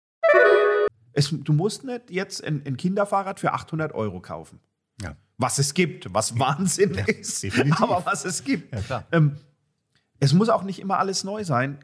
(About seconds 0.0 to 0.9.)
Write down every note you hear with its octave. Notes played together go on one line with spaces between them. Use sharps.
E5
D5
F#4
B4
G#4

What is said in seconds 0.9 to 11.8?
Es, du musst nicht jetzt ein, ein Kinderfahrrad für 800 Euro kaufen. Ja. Was es gibt, was Wahnsinn ist. definitiv. Aber was es gibt. Ja. Ähm, es muss auch nicht immer alles neu sein.